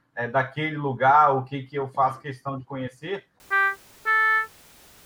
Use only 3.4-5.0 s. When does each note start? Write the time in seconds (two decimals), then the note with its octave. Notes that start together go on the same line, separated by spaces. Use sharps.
3.52 G4
4.06 A4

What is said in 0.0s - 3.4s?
é, daquele lugar, o que, que eu faço questão de conhecer,